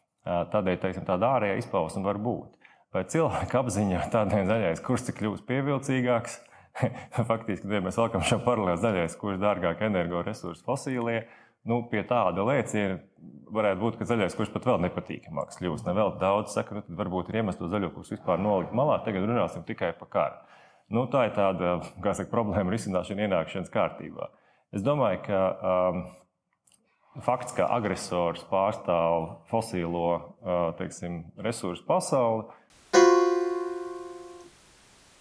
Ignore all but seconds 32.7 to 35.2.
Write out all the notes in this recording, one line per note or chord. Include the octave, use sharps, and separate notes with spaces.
F4 F#4 C5 B5 C#6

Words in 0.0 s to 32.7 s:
Tādēļ teiksim, tāda ārējā izpausme var būt. Vai cilvēka apziņā tādiem zaļais kurs ir kļuvis pievilcīgāks? Faktiski, ja mēs valkam šo paralēlu zaļais kurs, dārgāk energoresursi fosīlie, nu, pie tāda lēciena varētu būt, ka zaļais kurs pat vēl nepatīkamāks kļūst. Ne vēl daudz saka, nu, tad varbūt ir iemesls to zaļo kursu vispār nolikt malā, tagad runāsim tikai par karu. Nu, tā ir tāda saka, problēma risināšana ienākšanas kārtībā. Es domāju, ka um, fakts, ka agresors pārstāv fosīlo uh, teiksim, resursu pasauli,